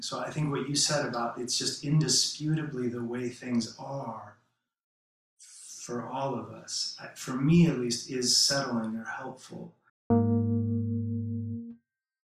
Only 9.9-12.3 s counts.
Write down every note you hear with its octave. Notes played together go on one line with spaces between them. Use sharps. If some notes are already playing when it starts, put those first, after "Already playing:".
G#2 A#3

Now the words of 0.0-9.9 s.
So I think what you said about it's just indisputably the way things are for all of us, for me at least, is settling or helpful.